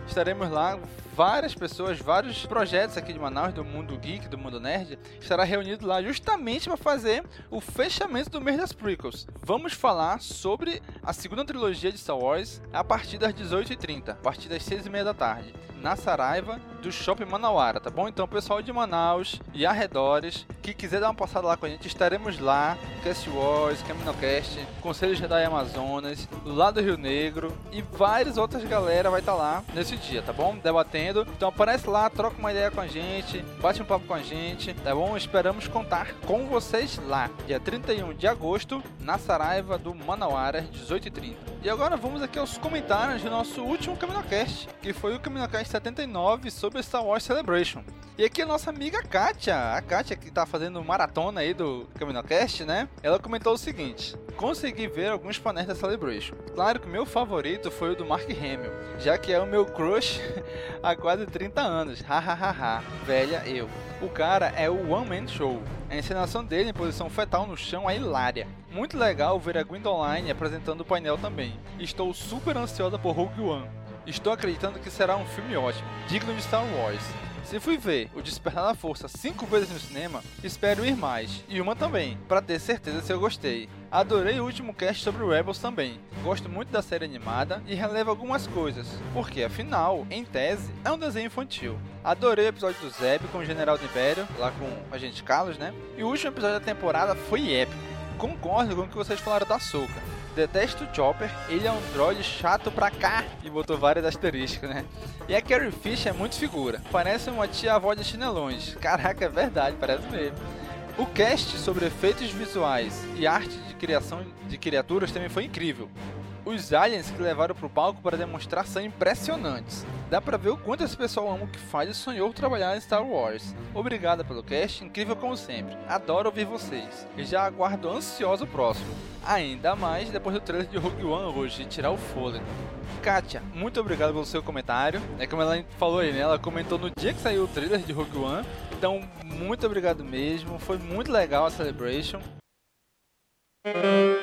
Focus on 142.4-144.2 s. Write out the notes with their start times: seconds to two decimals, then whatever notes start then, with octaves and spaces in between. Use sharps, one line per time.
143.65 G#3
143.74 F3
143.83 G3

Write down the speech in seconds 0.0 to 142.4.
Estaremos lá várias pessoas, vários projetos aqui de Manaus, do mundo geek, do mundo nerd, estará reunido lá justamente para fazer o fechamento do mês das prequels. Vamos falar sobre a segunda trilogia de Star Wars a partir das 18h30, a partir das 6h30 da tarde, na Saraiva do Shopping Manauara, tá bom? Então, pessoal de Manaus e arredores, que quiser dar uma passada lá com a gente, estaremos lá, Cast Wars, CaminoCast, Conselho Jedi Amazonas, lá do Rio Negro e várias outras galera vai estar tá lá nesse dia, tá bom? Debatendo. Então aparece lá, troca uma ideia com a gente, bate um papo com a gente, tá bom? Esperamos contar com vocês lá, dia 31 de agosto, na Saraiva do Manauara, 18h30. E agora vamos aqui aos comentários do nosso último CaminoCast, que foi o CaminoCast 79 sobre Star Wars Celebration. E aqui a nossa amiga Kátia, a Kátia que tá fazendo maratona aí do CaminoCast, né? Ela comentou o seguinte: Consegui ver alguns painéis da Celebration. Claro que meu favorito foi o do Mark Hamill, já que é o meu crush há quase 30 anos. Hahaha, velha eu. O cara é o One Man Show. A encenação dele em posição fetal no chão é hilária. Muito legal ver a Gwendoline apresentando o painel também. Estou super ansiosa por Rogue One. Estou acreditando que será um filme ótimo, digno de Star Wars. Se fui ver O Despertar da Força cinco vezes no cinema, espero ir mais, e uma também, para ter certeza se eu gostei. Adorei o último cast sobre Rebels também. Gosto muito da série animada e relevo algumas coisas, porque afinal, em tese, é um desenho infantil. Adorei o episódio do Zeb com o General do Império, lá com a gente Carlos, né? E o último episódio da temporada foi épico. Concordo com o que vocês falaram da Soca. Detesto o Chopper, ele é um droid chato pra cá e botou várias asteriscos, né? E a Carrie Fisher é muito figura, parece uma tia-avó de chinelões. Caraca, é verdade, parece mesmo. O cast sobre efeitos visuais e arte de criação de criaturas também foi incrível. Os aliens que levaram pro palco para demonstrar são impressionantes. Dá pra ver o quanto esse pessoal ama o que faz e sonhou trabalhar em Star Wars. Obrigada pelo cast, incrível como sempre. Adoro ouvir vocês. E já aguardo ansioso o próximo. Ainda mais depois do trailer de Rogue One hoje, tirar o fôlego. Kátia, muito obrigado pelo seu comentário. É como ela falou aí, né? Ela comentou no dia que saiu o trailer de Rogue One. Então, muito obrigado mesmo. Foi muito legal a Celebration.